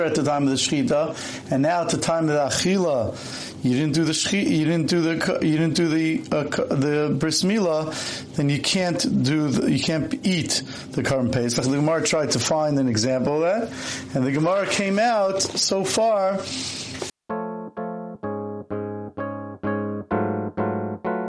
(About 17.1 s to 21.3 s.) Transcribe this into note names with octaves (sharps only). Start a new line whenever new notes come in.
F3 A3 F4 A4 C#5
F3 A3 F4 A4 C#5
G#2 G#3 C#4 G#4 C#5
G#2 G#3 C#4 G#4 C#5
G#2 G#3 C#4 G#4 C#5
G#2 G#3 C#4 G#4 C#5
G#2 F#3 A3 F4 B4
G#2 F#3 A3 F4 B4
F#3 A3 F4 B4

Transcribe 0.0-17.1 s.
at the time of the shchita, and now at the time of the achila, you didn't do the shchita, you didn't do the you didn't do the uh, the bris mila, then you can't do the, you can't eat the korban pesach. The Gemara tried to find an example of that, and the Gemara came out so far